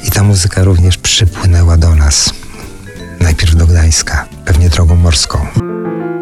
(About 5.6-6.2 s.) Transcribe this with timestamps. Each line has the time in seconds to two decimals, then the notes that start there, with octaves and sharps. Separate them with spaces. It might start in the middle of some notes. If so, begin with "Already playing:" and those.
Already playing: F3
5.69 A3
5.85 E3
6.00 F4